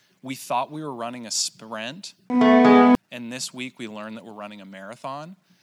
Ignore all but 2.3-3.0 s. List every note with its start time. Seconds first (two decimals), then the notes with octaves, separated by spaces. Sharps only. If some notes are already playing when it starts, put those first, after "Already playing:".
Already playing: B3
2.41 A3
2.65 G#3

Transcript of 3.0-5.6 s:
and this week we learned that we're running a marathon.